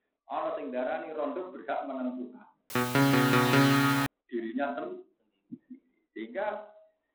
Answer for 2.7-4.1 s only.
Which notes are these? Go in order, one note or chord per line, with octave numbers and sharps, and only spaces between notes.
B2
C#3
B2
B2
C#3